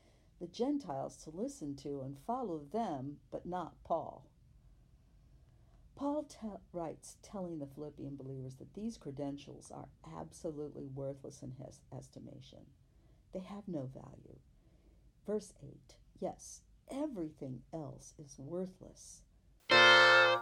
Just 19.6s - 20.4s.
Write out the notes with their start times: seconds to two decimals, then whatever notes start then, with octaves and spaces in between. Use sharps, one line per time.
19.71 A#2 A4 C5